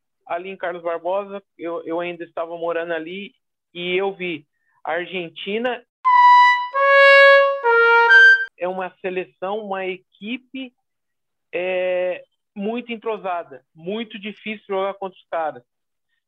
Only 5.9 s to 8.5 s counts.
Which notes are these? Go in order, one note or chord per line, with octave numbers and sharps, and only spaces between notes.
B5
C#5
A#4
G6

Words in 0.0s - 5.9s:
ali em Carlos Barbosa, eu, eu ainda estava morando ali e eu vi a Argentina